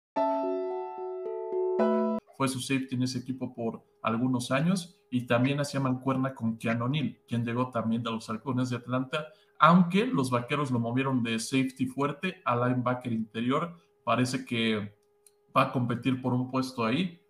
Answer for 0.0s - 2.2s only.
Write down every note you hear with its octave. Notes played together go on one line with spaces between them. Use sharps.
C#4 E5 A5
F#4
F#5
F#4
A4
F#4
A3 B4 E5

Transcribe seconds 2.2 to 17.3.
fue su safety en ese equipo por algunos años. Y también hacía mancuerna con Keanu Neal, quien llegó también de los halcones de Atlanta aunque los vaqueros lo movieron de safety fuerte a linebacker interior. Parece que va a competir por un puesto ahí.